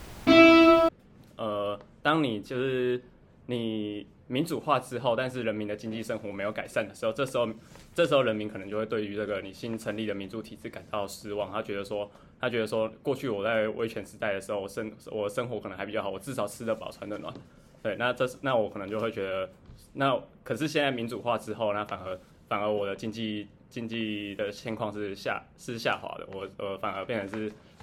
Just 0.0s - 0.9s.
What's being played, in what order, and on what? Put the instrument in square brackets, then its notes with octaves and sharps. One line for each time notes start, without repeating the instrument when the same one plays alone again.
[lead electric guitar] E4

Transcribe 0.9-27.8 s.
呃，当你就是你民主化之后，但是人民的经济生活没有改善的时候，这时候这时候人民可能就会对于这个你新成立的民主体制感到失望。他觉得说，他觉得说，过去我在威权时代的时候，我生我生活可能还比较好，我至少吃得饱穿得暖。对，那这那我可能就会觉得，那可是现在民主化之后，那反而反而我的经济经济的现况是下是下滑的，我呃反而变成是